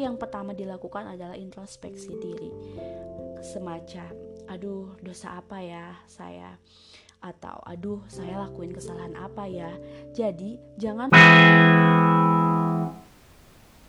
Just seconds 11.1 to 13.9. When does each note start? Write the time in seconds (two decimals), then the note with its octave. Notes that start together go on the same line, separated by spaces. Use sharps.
11.12 E3 G#3 B3 C4 E4